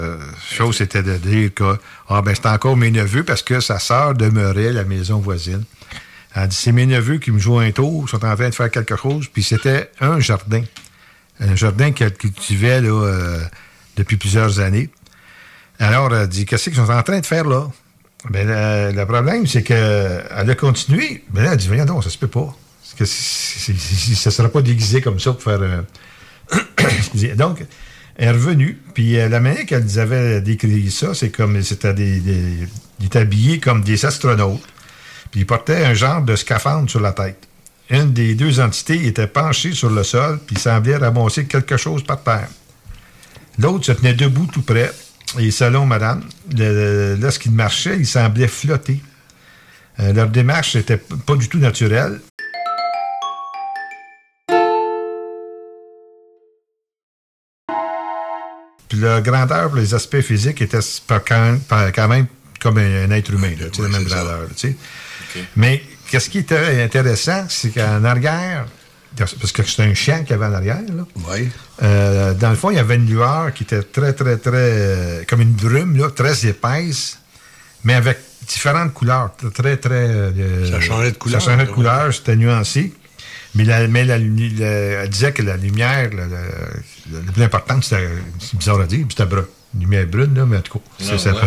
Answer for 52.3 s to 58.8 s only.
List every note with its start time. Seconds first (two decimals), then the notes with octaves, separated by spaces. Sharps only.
52.39 A6
52.54 F5
52.66 E6
52.78 F5
52.94 G5
53.22 C#6
53.54 G5
53.76 A6
53.91 D7
54.49 F4 A4
57.69 E4 E5 F#5 G#5 A#5 C6